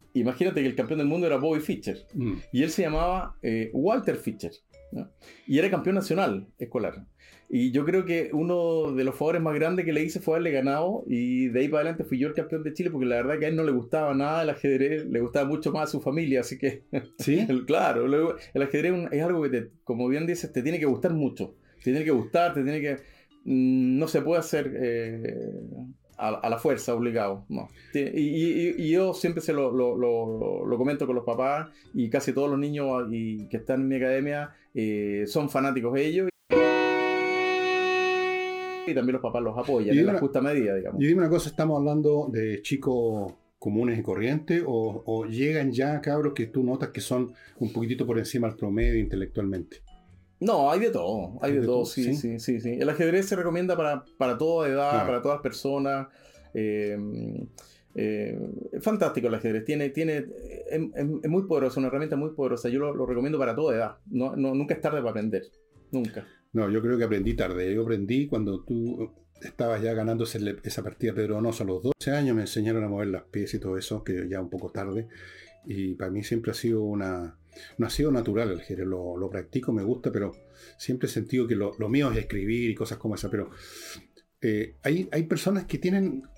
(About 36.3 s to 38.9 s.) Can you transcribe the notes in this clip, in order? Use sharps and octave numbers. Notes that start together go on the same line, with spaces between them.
D#4 F#4 B4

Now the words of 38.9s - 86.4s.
y también los papás los apoyan Y en la justa medida, digamos. Y dime una cosa, ¿estamos hablando de chicos comunes y corrientes o, o llegan ya cabros que tú notas que son un poquitito por encima del promedio intelectualmente? No, hay de todo, hay de, todo, sí, ¿sí? sí, sí, sí. El ajedrez se recomienda para, para toda edad, Claro. para todas las personas. eh, eh, es fantástico el ajedrez, tiene, tiene, es, es- muy poderoso, una herramienta muy poderosa. Yo lo, lo recomiendo para toda edad. No, no- nunca es tarde para aprender, nunca. No, yo creo que aprendí tarde. Yo aprendí cuando tú estabas ya ganándose esa partida Pedro Donoso a los 12 años, me enseñaron a mover las piezas y todo eso, que ya un poco tarde. Y para mí siempre ha sido una... No ha sido natural el ajedrez, lo, practico, me gusta, pero siempre he sentido que lo, mío es escribir y cosas como esa, pero eh, hay, hay personas que tienen,